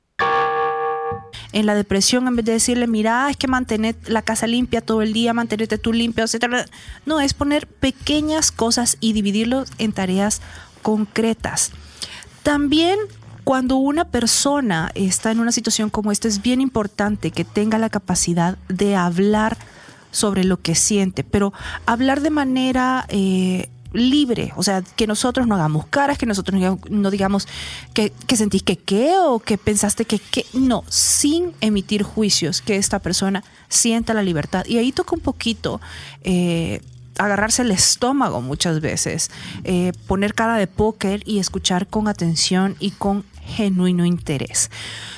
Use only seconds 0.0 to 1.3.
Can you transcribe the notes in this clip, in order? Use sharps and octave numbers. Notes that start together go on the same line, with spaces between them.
A#4 G5 C#6 D6 G#6 A6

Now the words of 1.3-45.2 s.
en la depresión, en vez de decirle, mira, es que mantener la casa limpia todo el día, mantenerte tú limpio, etc. No, es poner pequeñas cosas y dividirlos en tareas concretas. También cuando una persona está en una situación como esta, es bien importante que tenga la capacidad de hablar sobre lo que siente, pero hablar de manera eh, libre, o sea, que nosotros no hagamos caras, que nosotros no, digamos que, sentís que qué o que pensaste que qué, no, sin emitir juicios, que esta persona sienta la libertad. Y ahí toca un poquito eh, agarrarse el estómago muchas veces, eh, poner cara de póker y escuchar con atención y con genuino interés.